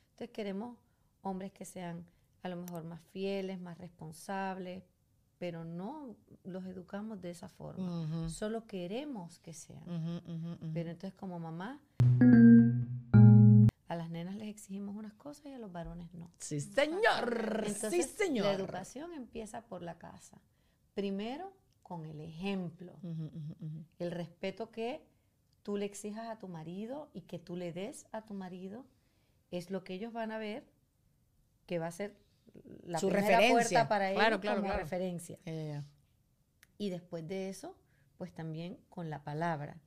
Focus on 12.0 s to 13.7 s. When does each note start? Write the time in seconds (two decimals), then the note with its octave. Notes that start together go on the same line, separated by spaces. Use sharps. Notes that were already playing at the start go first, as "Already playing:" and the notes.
Already playing: B2
12.21 B3
12.33 A#3
13.14 A#2 G#3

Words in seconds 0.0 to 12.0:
Entonces queremos hombres que sean a lo mejor más fieles, más responsables, pero no los educamos de esa forma. Solo queremos que sean. Pero entonces como mamá,